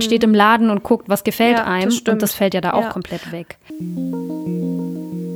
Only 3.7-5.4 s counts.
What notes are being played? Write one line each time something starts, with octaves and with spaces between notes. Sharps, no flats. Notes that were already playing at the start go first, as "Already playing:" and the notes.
Already playing: D#4
F3
C4
A#4
D#4
F3
C4
A#4
D#4
F3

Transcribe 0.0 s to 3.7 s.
steht im Laden und guckt, was gefällt ja, einem das und das fällt ja da auch ja. komplett weg.